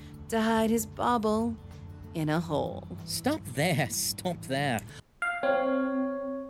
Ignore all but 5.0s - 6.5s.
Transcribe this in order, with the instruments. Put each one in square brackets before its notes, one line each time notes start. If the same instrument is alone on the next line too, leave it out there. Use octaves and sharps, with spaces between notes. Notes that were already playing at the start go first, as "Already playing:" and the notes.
[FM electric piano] F5
[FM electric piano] C4 [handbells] C#5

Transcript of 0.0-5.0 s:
to hide his bauble in a hole. Stop there, stop there.